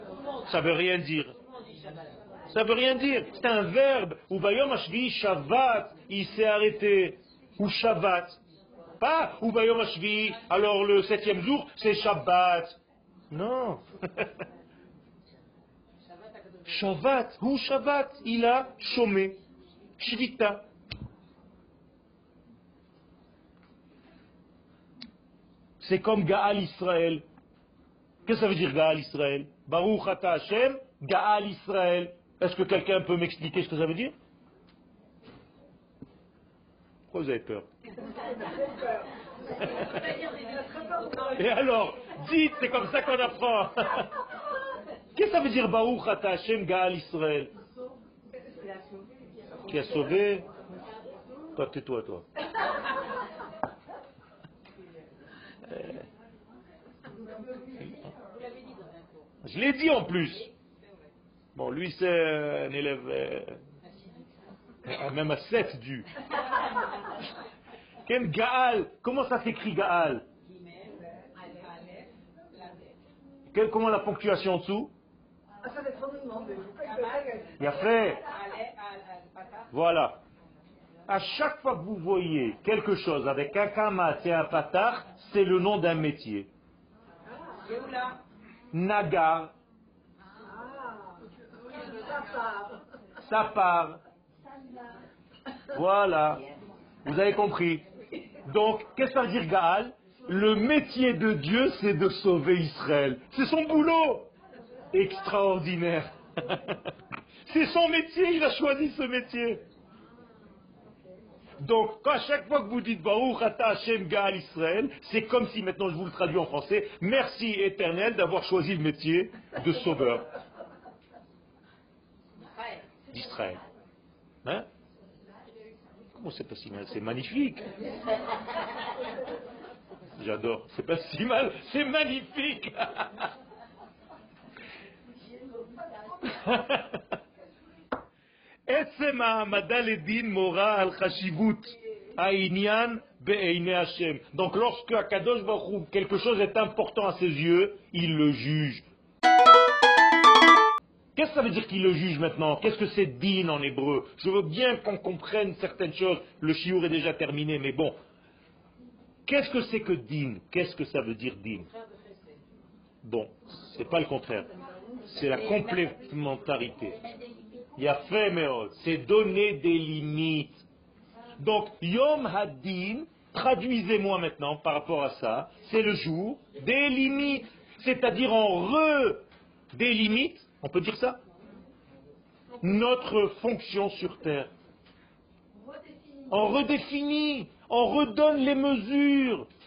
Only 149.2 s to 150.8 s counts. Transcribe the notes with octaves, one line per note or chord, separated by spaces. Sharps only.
E4 F#5
B4
E5
B4
D5
B4 G#5
E4 A5
E4
A4 D6
C#6
E4
D6
A4